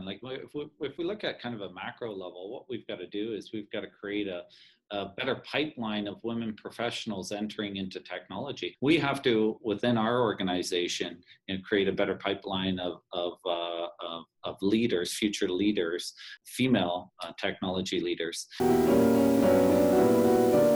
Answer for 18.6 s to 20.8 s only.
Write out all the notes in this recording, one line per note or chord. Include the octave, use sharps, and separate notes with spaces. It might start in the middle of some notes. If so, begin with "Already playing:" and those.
Already playing: E2 B2 A#3 F#4 G4
E4
A#2 G3 A#3 C#4
C#4
D4
G2 F#3 B3 C#4
D4
F#4
A#2 G3 B3 E4
F#4
D3 A#3 D5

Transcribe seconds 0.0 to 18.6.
like if we, if we look at kind of a macro level, what we've got to do is we've got to create a, a better pipeline of women professionals entering into technology. We have to, within our organization, you know, create a better pipeline of, of, uh, of, of, leaders, future leaders, female uh, technology leaders.